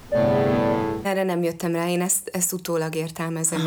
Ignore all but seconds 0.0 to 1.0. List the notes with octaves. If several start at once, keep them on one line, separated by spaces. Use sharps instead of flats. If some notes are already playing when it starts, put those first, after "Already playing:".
G1 A2 C3 B3 G#4 D5